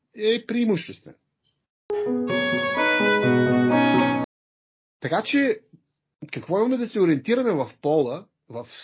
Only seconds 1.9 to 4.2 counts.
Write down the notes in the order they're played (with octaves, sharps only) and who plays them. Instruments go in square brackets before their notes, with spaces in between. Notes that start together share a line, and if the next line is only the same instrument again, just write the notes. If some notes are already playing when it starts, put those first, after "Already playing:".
Already playing: [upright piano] G#4
B3
[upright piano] F#3 [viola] C#5
[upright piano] F#3
[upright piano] D#4 [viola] B4
[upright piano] G#3
[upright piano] B2 [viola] F#4
[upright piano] B2
[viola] C#4 [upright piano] D#4
[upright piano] F#3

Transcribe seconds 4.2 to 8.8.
Така че, какво имаме да се ориентираме в пола, в